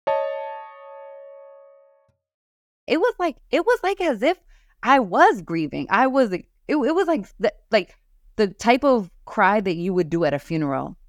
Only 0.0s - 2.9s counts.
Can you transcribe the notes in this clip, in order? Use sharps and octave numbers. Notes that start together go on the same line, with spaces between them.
C#5 D#5 A5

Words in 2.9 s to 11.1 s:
It was like it was like as if I was grieving. I was it, it was like the, like the type of cry that you would do at a funeral.